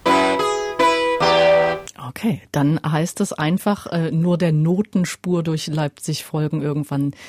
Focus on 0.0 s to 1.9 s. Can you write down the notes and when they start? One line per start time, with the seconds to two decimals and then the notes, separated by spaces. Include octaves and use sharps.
0.06 F#2 E4 B4
0.39 G#4
0.79 E4 B4
1.20 E2 G4